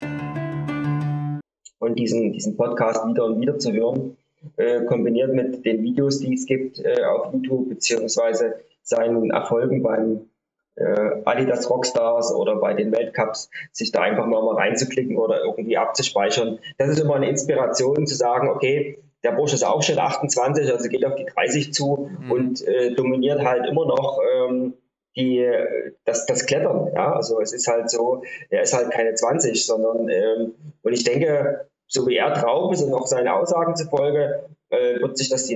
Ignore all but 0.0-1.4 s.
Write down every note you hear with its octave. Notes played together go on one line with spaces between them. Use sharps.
D2 D4
D3
D3 E4
D2
D2 D4
D3
D3